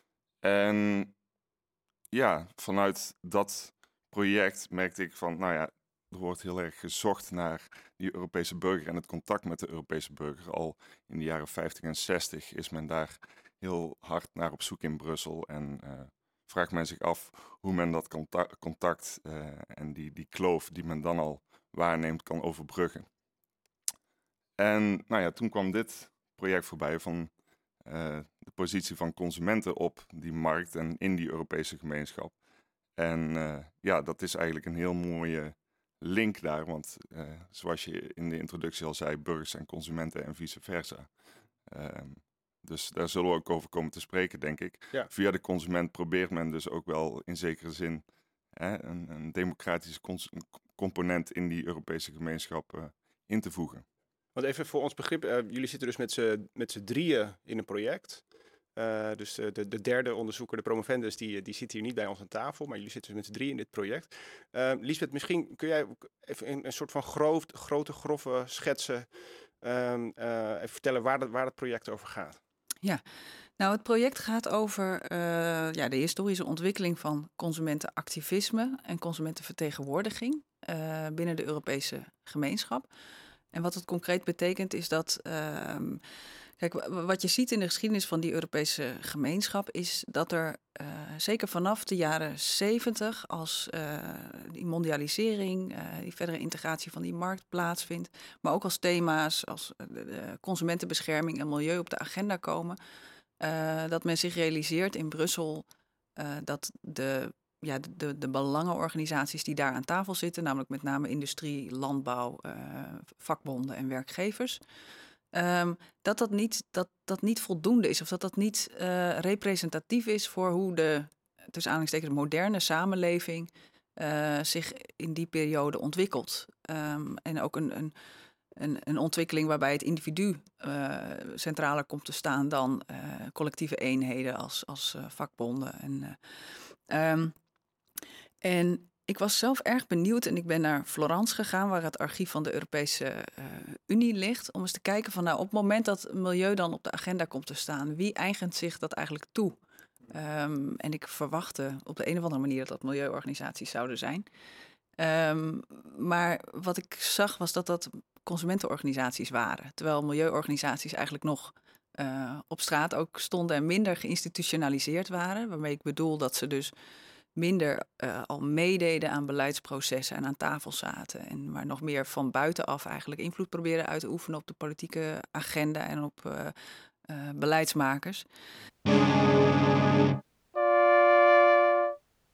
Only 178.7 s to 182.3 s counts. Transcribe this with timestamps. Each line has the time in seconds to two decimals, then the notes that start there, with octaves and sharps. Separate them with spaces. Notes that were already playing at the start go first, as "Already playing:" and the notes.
178.86 G2 C#3 G#3 D4 G#4
180.56 F4 D5